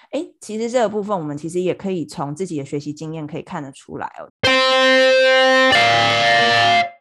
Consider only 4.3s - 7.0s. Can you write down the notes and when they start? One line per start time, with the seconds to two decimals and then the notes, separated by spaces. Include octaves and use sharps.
4.44 C5 G5
5.72 D5 F5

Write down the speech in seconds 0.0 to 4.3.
诶，其实这个部分我们其实也可以从自己的学习经验可以看得出来哦。